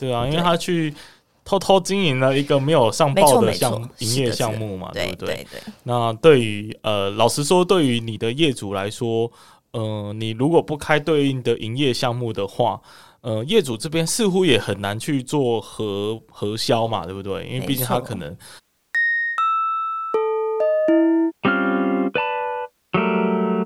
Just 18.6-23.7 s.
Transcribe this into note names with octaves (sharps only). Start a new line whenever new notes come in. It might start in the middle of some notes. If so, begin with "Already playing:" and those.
A#6
E6
A4
D#5
E4
G3 C4 C#4 F4 F6
B4 D5 A5 B5
F#3 G3 A3 A#4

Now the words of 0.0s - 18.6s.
对啊，因为他去偷偷经营了一个没有上报的项营业项目嘛，对不对？对对对。那对于呃，老实说，对于你的业主来说，呃，你如果不开对应的营业项目的话，呃，业主这边似乎也很难去做核核销嘛，对不对？因为毕竟他可能。